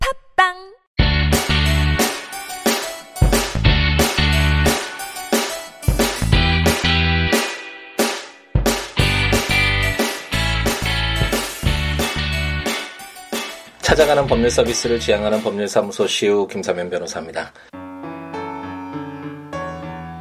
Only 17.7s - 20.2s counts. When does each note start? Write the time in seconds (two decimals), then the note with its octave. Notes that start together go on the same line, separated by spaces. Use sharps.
17.73 F#2
18.03 E3
18.33 F#2 A4
18.63 F#2
18.93 D3
19.23 D3
19.53 E2 C#5
19.82 E2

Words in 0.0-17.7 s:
팟빵 찾아가는 법률 서비스를 지향하는 법률사무소 시우 김삼연 변호사입니다.